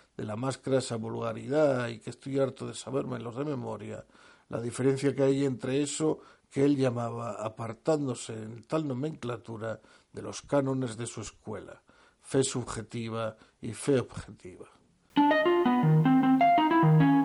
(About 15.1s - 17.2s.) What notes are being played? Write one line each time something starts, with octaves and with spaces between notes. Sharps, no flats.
D4
D#5
F4
B3
D#3
C4
C4
F5
D#4
E4
D#3
C#4